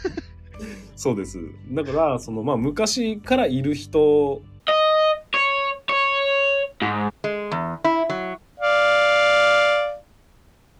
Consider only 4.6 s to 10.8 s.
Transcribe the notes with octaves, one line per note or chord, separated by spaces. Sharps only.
D#5
C#5
C#5
G#2
G#3
E2
E4
F#3
D5 F5